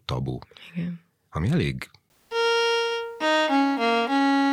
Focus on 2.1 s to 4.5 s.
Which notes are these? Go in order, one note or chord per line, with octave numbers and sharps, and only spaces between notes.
A#4
D#4
C#4
A#3
C#4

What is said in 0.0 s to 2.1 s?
tabu. Igen. Ami elég